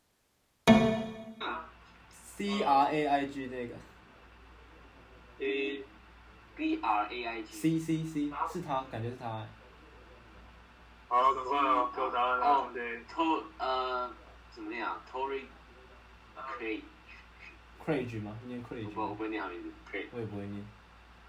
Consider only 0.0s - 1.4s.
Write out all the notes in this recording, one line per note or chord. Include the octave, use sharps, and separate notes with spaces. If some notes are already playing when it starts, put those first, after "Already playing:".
A3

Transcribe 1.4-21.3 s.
？C R A I G 那个。A。B R A I G C C C 是他，感觉是他。好，赶快哦，给我答案哦。对，To 呃，怎么念啊？Tory Craig Craig 吗？念 Craig。我我不会念他名字，Craig。我也不会念。